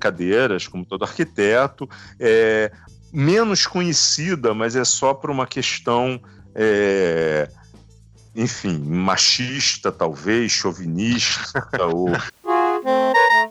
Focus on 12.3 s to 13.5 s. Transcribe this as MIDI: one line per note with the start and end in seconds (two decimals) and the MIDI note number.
12.46 12.76 65
12.46 12.76 66
12.46 12.76 68
12.85 13.08 57
12.85 13.11 60
13.14 13.25 70
13.14 13.25 71
13.14 13.25 73
13.14 13.28 82
13.30 13.44 57
13.30 13.41 82